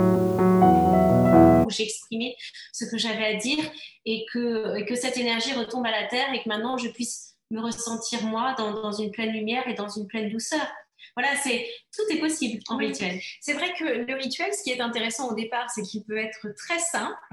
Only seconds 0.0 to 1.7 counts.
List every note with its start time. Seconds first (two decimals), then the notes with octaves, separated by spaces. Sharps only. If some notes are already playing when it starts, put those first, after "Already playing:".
Already playing: A2 F#3
0.15 F#3
0.39 F#3
0.61 E2 F#5
0.85 F#3
0.93 E5
1.09 B2
1.25 E5
1.33 E2 F#5
1.46 E5